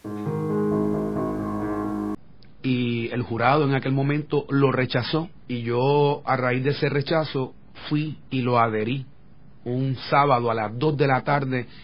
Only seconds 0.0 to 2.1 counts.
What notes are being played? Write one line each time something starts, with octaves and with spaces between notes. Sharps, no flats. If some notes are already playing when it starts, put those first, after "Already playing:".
G#2
D#3
G#3
G#1
G#1
G#1
G#2
G#2
G#2